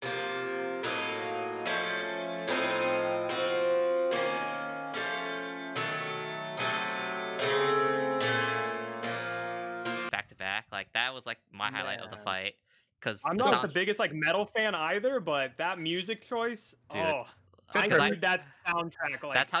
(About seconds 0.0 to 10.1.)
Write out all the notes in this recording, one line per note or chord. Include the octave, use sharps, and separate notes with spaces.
C3 F3 A#3
A2 F#3 A#3 D#4
F3 A3 C#4
A2 F3 C4 D#4
F3 C4 F#4
D#3 A#3 C#4
F3 A3 C#4
D#3 F#3 A3
C3 F#3 A3 D#4
C#3 A3 C4
A#2 A3 C#4
A#2 F3 A#3
F3 A#3 F4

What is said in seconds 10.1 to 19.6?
back to back. Like that was like my highlight of the fight. Because I'm not the biggest like metal fan either, but that music choice, Dude, oh, I because I- that soundtrack. Like that's how